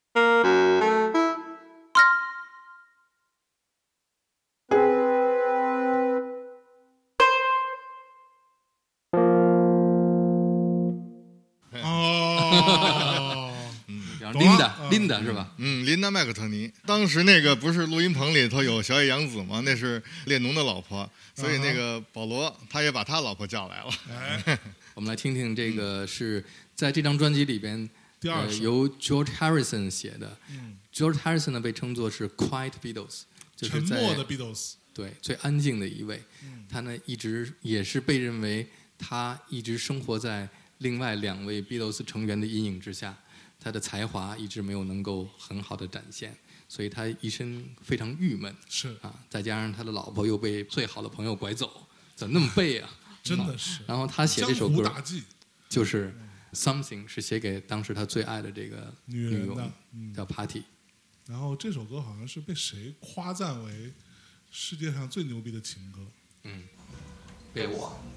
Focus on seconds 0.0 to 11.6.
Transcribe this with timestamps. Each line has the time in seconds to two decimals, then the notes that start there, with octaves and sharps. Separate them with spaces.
0.16 A#3
0.44 F#2
0.81 A3
1.14 E4
1.95 C6 F6 A#6
4.71 C4 G#4 B4
7.20 C5
9.13 F3 A#3